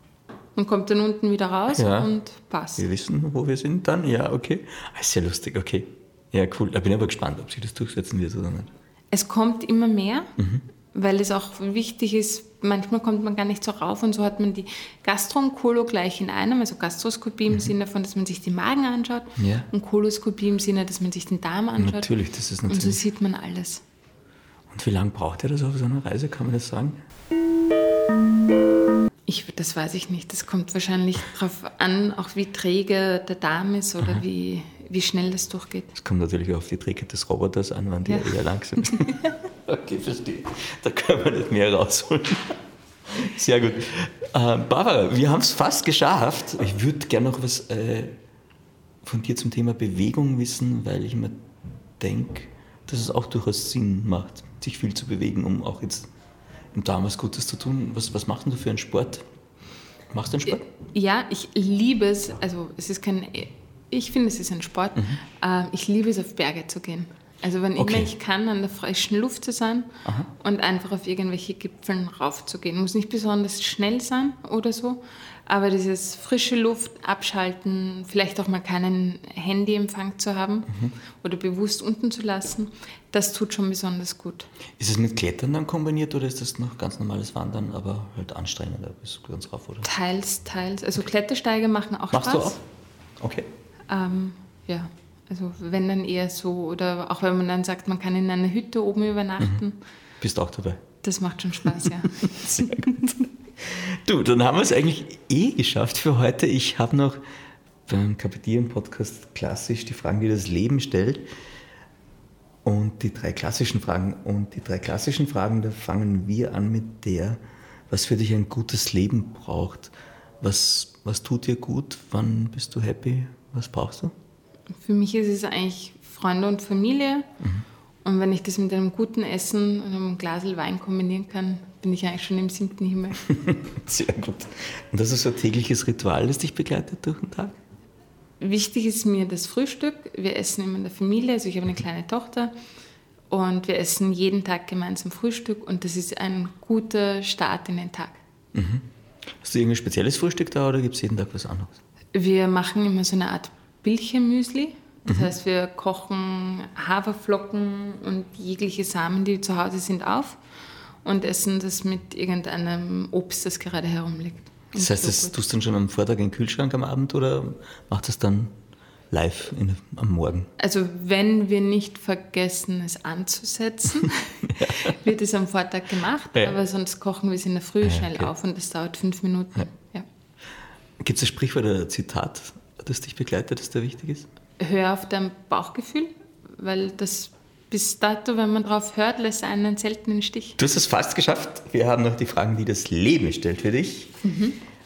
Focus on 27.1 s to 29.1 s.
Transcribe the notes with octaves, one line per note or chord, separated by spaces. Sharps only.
E4
A4 D#5
A3
E4 A4 C5
A3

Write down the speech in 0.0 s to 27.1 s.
Und kommt dann unten wieder raus Ja. und passt. Wir wissen, wo wir sind dann? Ja, okay. Ah, ist sehr lustig, okay. Ja, cool. Ich bin aber gespannt, ob sich das durchsetzen wird oder nicht. Es kommt immer mehr, Mhm. Weil es auch wichtig ist, manchmal kommt man gar nicht so rauf und so hat man die Gastro und Kolo gleich in einem, also Gastroskopie im Sinne von, dass man sich den Magen anschaut Mhm. Ja. und Koloskopie im Sinne, dass man sich den Darm anschaut. Natürlich, das ist Und so natürlich. sieht man alles. Und wie lange braucht ihr das auf so einer Reise, kann man das sagen?